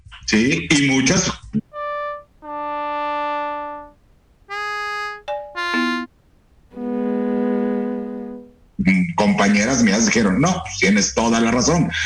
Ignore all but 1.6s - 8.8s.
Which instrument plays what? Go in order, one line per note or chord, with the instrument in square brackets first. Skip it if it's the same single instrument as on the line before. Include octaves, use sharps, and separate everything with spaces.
[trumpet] D5
D4
[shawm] G#4
[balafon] D5 G#5
[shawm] F4
[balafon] B3 E4
[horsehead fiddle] G#3 B3